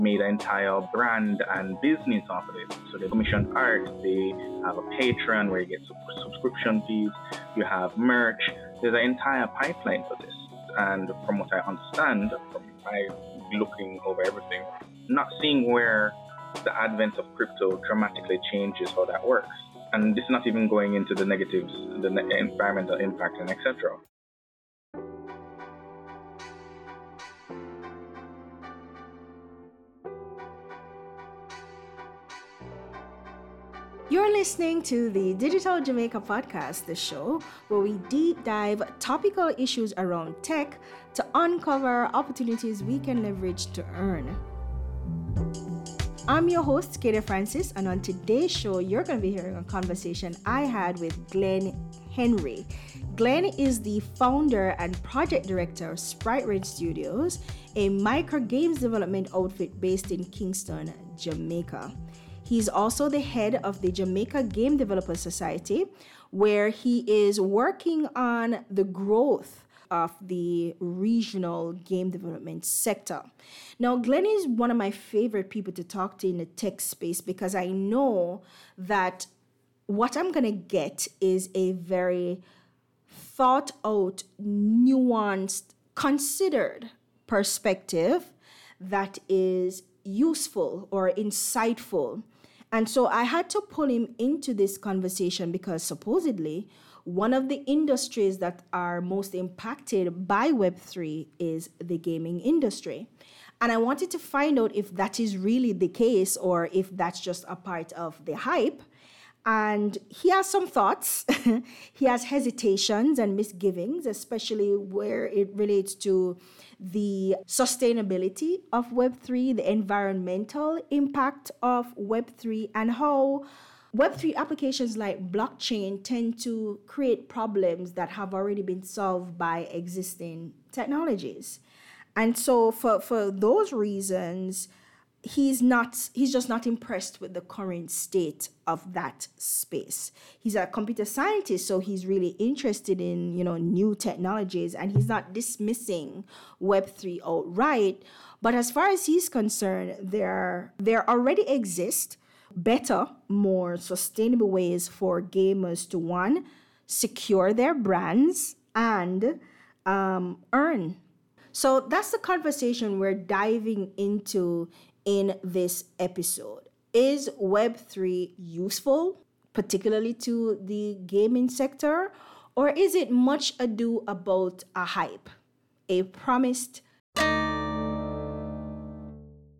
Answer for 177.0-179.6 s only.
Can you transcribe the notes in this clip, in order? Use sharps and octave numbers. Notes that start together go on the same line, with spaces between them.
D2 A3 D#4 E4 D5